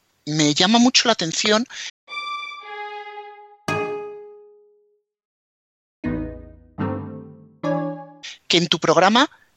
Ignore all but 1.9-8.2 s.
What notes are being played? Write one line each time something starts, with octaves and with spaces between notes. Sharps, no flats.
D6
G#4
G#4
A1 E2 B3 D#4
G2 D3 D#3 G3 A3 C4
E3 D4 C#5 D5 G#5